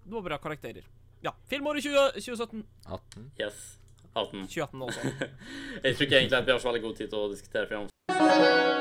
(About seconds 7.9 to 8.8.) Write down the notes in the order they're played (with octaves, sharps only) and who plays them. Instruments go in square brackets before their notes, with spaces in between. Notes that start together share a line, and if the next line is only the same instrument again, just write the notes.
[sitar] F#4
D#4
[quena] C#5
[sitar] C#4
[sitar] C#4 [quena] B4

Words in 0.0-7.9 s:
det var bra karakterer. Ja. Filmåret 20, 2017. 18. Yes. 18. 2018 også. Jeg tror ikke egentlig at vi har så veldig god tid til å diskutere film